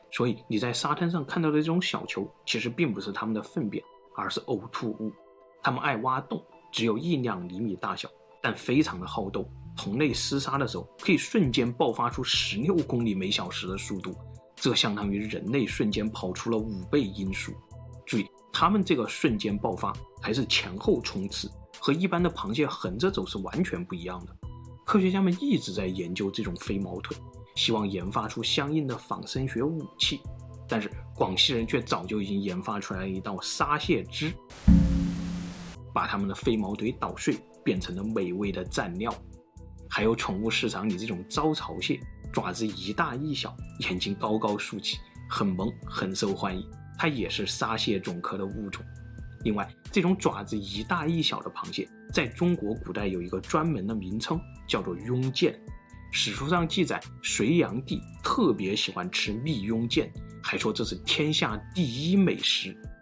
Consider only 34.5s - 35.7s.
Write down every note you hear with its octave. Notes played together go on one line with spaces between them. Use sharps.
F3 C#4